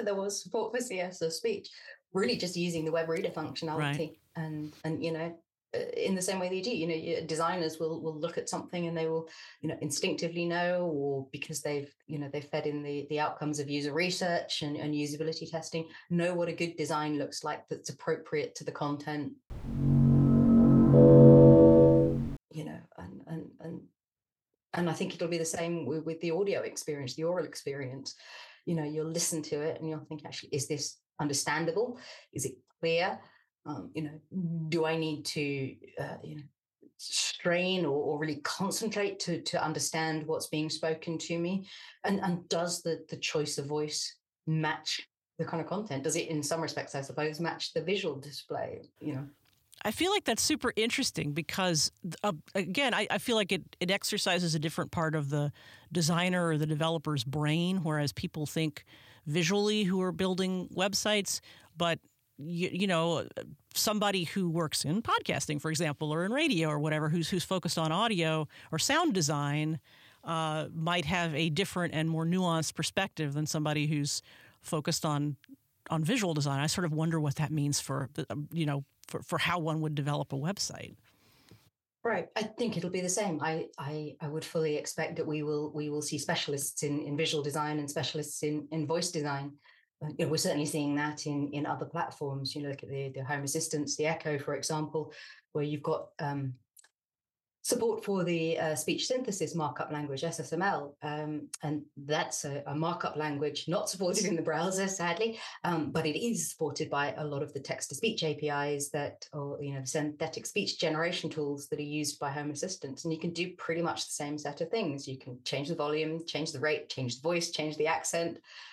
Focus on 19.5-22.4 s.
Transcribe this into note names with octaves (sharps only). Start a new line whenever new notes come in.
F#1
E2